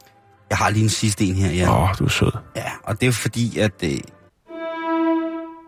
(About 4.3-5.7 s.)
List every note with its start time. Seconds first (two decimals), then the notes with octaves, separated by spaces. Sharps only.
4.51 E4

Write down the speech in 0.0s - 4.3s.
Jeg har lige en sidste en her, Åh, ja. oh, du er sød. Ja, og det er fordi, at øh,